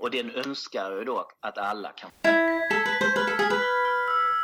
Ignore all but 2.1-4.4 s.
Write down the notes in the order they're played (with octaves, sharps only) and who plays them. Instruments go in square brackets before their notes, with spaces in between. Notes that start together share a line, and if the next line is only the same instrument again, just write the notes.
[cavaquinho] E4 [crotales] G#6
[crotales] B6
[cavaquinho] A4 [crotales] B6
[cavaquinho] B4
[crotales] B6
[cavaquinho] C5
[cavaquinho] B4 [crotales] F6
[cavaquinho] A4
[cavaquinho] G#4 [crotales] F6
[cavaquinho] B4
[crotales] F6
F6
E6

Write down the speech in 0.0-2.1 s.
och den önskar jag då att alla kan